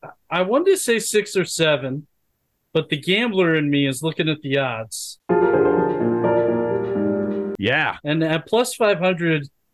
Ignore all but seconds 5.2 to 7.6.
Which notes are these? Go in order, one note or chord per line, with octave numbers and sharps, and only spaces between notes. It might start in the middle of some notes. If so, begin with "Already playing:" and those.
F3 F4 G#4
G4 A#4
D3 G#4 C5
G#4 C5
F3
A#2
F3 A#4 D5
A#2
G3
G#2
G3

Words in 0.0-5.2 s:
I wanted to say six or seven, but the gambler in me is looking at the odds.